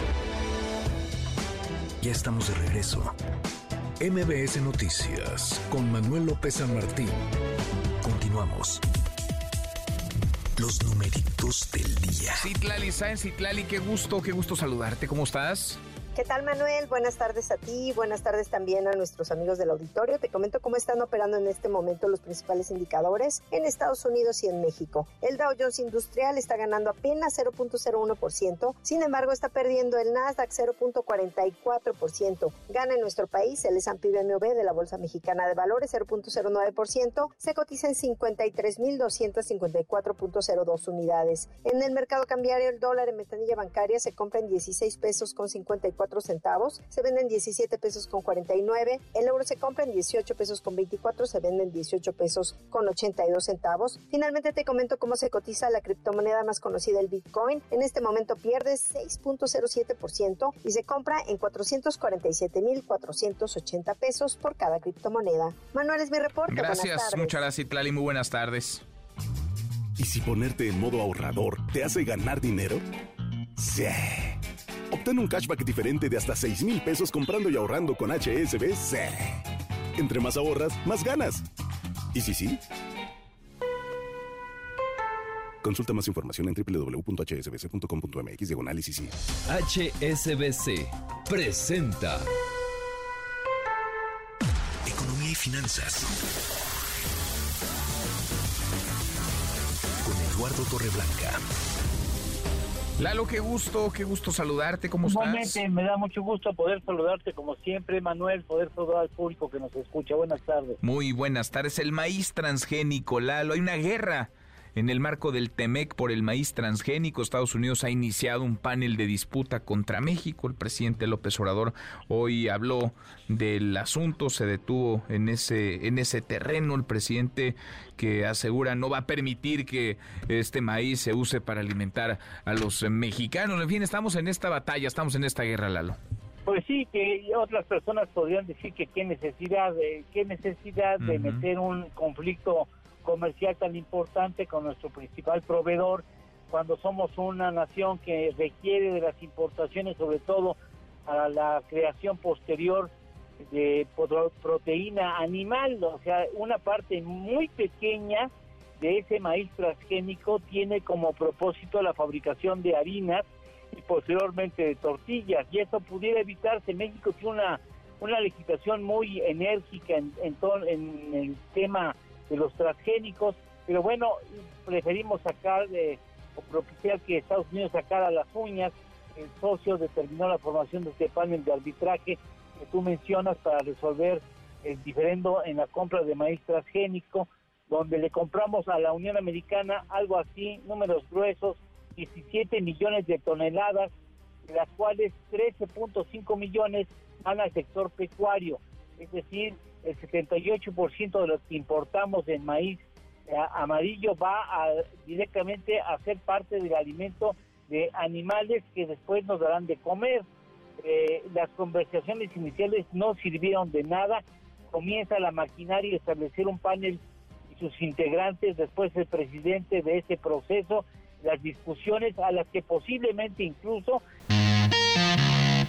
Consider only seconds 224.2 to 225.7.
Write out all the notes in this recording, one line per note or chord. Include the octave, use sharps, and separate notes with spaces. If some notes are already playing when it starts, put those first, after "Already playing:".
G#2
A#4
F3
C#2